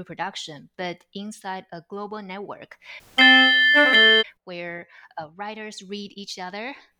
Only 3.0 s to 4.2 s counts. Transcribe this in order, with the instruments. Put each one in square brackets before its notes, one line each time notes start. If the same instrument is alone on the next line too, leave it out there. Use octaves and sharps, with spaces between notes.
[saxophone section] C4 [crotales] A6 C7 G7
[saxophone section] D4
C4
[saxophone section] A3 [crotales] A6 C7 G7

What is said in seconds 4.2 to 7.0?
where uh, writers read each other